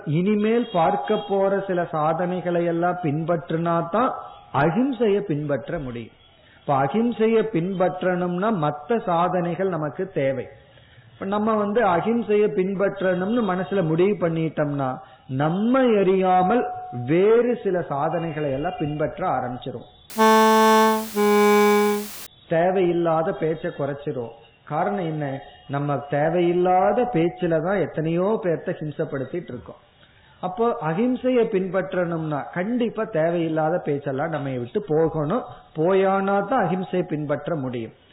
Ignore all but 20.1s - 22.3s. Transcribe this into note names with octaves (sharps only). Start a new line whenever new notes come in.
A3
G#3